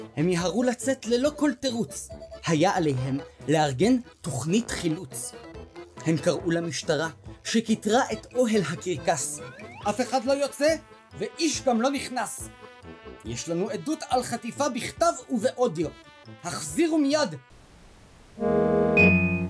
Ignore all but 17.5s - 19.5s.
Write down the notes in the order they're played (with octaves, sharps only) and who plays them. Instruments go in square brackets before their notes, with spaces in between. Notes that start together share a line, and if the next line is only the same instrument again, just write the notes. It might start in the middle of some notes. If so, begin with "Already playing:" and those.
[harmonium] E2 G#3 A#3
[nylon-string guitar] F#2 F3 [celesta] D#7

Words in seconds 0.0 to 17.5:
הם יהרו לצאת ללא כל תירוץ. היה עליהם לארגן תוכנית חילוץ. הם קראו למשטרה, שכיתרה את אוהל הקרקס. אף אחד לא יוצא, ואיש גם לא נכנס. יש לנו עדות על חטיפה בכתב ובאודיו. החזירו מיד